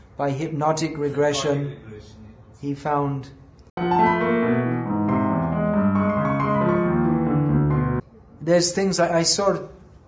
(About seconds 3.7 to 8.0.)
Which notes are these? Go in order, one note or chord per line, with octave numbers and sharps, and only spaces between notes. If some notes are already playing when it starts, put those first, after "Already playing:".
F3 F#5
A5
A3
B5
A#3 C#6
B2
E3
G#2
C3 C6
E2
G#3
G2
G#3 C#6
C6
C#3
C#6
G#3 C6
B5
F3
C#6
D#2
E3
D3
D2
B2 C6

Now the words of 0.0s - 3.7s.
by hypnotic regression. He found